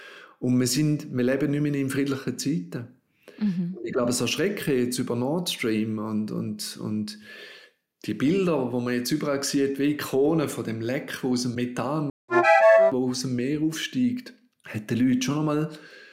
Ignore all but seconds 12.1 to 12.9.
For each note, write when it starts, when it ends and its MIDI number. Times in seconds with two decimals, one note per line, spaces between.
12.31 12.39 47
12.31 12.39 65
12.43 12.59 76
12.43 12.59 79
12.43 12.59 80
12.61 12.76 73
12.61 12.87 76
12.61 12.76 81
12.78 12.89 55